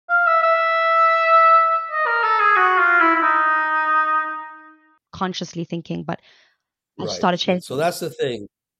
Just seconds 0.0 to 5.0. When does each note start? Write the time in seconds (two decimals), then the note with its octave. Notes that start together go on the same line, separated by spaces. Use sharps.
0.09 F5
0.26 E5
0.42 E5
1.91 D#5
2.07 A#4
2.23 A4
2.39 G#4
2.56 F#4
2.78 F4
3.01 E4
3.15 E4
3.22 D#4